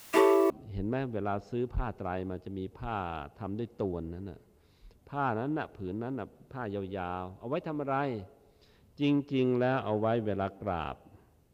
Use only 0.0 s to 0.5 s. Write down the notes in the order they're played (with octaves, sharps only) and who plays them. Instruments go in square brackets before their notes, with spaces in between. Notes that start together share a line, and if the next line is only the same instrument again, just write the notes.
[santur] E4 A4 C#5 E5 [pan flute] G4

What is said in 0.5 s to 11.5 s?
เห็นไหมเวลาซื้อผ้าไตรมาจะมีผ้าทำด้วยตวนนั้นน่ะผ้านั้นน่ะผืนนั้นน่ะผ้ายาวๆ เอาไว้ทำอะไรจริง ๆ แล้วเอาไว้เวลากราบ